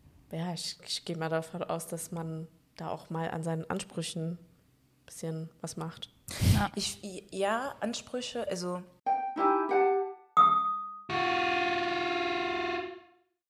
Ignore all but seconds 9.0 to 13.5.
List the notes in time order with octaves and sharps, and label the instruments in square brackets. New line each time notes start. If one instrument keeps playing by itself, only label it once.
[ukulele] G5
D#4 E4 G4 G#5
G4 F#5 A5
[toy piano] D#6
[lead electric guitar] F4 F#4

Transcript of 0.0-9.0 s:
ja, ich, ich gehe mal davon aus, dass man da auch mal an seinen Ansprüchen ein bisschen was macht. Ich, ja, Ansprüche, also